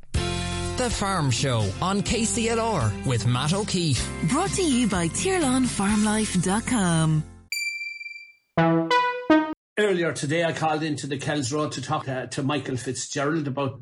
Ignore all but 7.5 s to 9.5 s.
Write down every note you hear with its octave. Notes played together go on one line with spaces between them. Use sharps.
D7
E3
B4
D#4